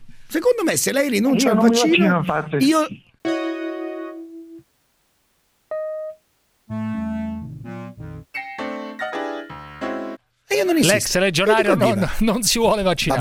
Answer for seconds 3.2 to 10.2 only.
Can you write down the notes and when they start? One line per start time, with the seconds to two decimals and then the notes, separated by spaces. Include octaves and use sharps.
3.25 E4 F#4 C#5 D#5
5.71 D#5
6.70 A2 A3
6.94 E2 G3 C#4
7.41 A1 C3 D#3
7.64 A#2 F#3 G#3 B3
7.97 A#1 F2 D#3
8.34 G5 A#6 C7 C#7 E7
8.58 A3 C4 D4
8.99 D#5 F#5 F6 A6 A#6
9.12 D4 E4 G4 G#4 B4
9.50 D2
9.81 G#3 C4 C#4 E4 F#4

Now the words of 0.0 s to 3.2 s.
Secondo me se lei rinuncia Io al vaccino, vaccino, io,